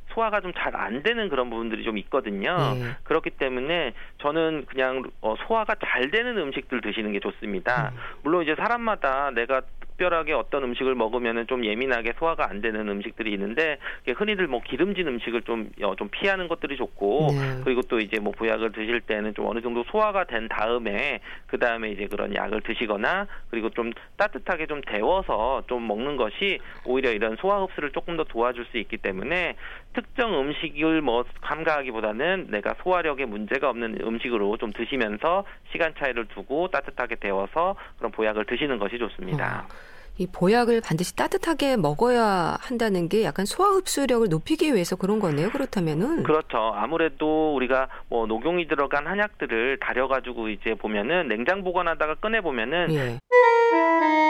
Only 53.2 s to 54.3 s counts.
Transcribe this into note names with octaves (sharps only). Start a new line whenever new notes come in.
B4
A#4
E4
D#4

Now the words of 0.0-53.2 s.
소화가 좀 잘 안 되는 그런 부분들이 좀 있거든요. 네. 그렇기 때문에 저는 그냥 어, 소화가 잘 되는 음식들 드시는 게 좋습니다. 음. 물론 이제 사람마다 내가 특별하게 어떤 음식을 먹으면은 좀 예민하게 소화가 안 되는 음식들이 있는데 흔히들 뭐 기름진 음식을 좀좀 어, 좀 피하는 것들이 좋고 네. 그리고 또 이제 뭐 보약을 드실 때는 좀 어느 정도 소화가 된 다음에 그 다음에 이제 그런 약을 드시거나 그리고 좀 따뜻하게 좀 데워서 좀 먹는 것이 오히려 이런 소화 흡수를 조금 더 도와줄 수 있기 때문에 특정 음식을 뭐 감가하기보다는 내가 소화력에 문제가 없는 음식으로 좀 드시면서 시간 차이를 두고 따뜻하게 데워서 그런 보약을 드시는 것이 좋습니다. 어. 이 보약을 반드시 따뜻하게 먹어야 한다는 게 약간 소화 흡수력을 높이기 위해서 그런 거네요. 그렇다면은 그렇죠. 아무래도 우리가 뭐 녹용이 들어간 한약들을 달여 가지고 이제 보면은 냉장 보관하다가 꺼내 보면은 예.